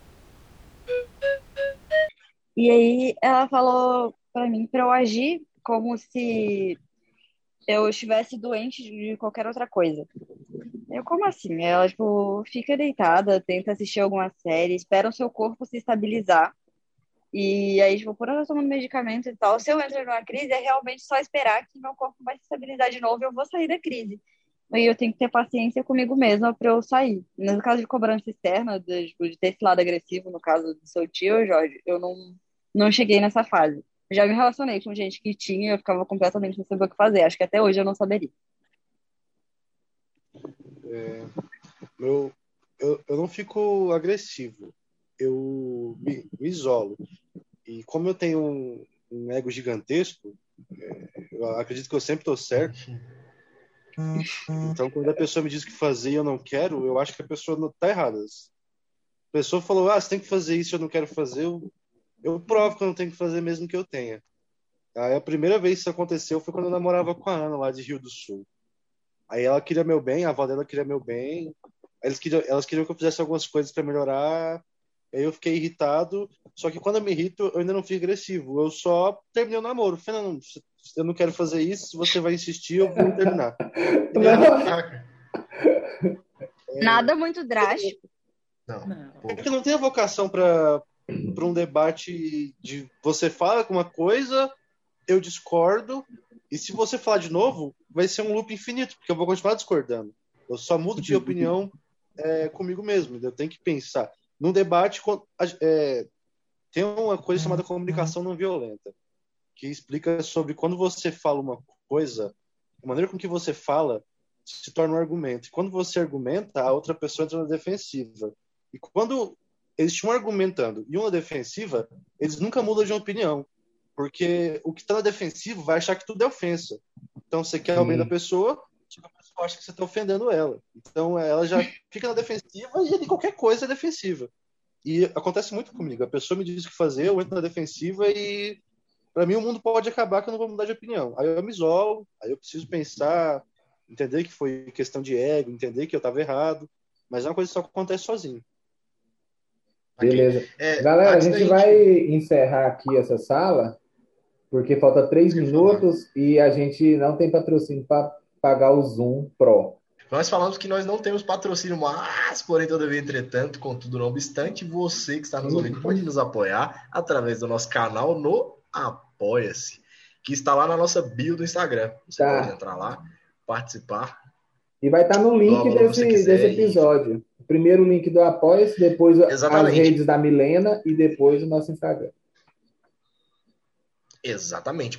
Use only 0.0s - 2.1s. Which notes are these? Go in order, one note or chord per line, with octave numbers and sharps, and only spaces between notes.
B4
C#5
C#5
D#5